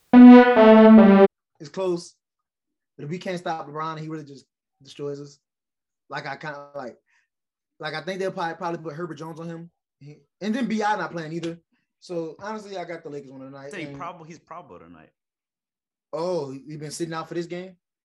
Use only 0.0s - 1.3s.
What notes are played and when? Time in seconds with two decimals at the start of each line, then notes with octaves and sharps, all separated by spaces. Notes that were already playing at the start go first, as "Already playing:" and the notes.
0.13 B3
0.56 A3
0.98 G3